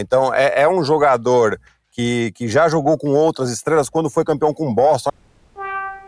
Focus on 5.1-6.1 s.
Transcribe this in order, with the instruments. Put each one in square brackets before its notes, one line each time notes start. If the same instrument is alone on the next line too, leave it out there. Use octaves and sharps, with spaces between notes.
[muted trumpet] G4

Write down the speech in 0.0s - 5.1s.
Então, é, é um jogador que, que já jogou com outras estrelas quando foi campeão com Boston.